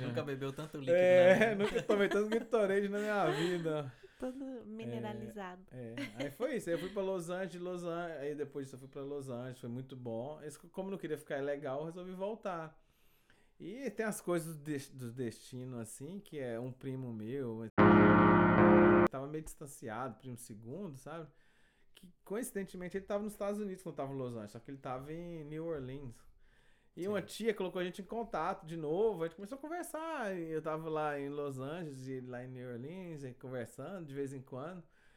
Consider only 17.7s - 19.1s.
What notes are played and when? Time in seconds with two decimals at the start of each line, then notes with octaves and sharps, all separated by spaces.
17.78 A#1 G#2 F3
18.57 A#1 G#2 F3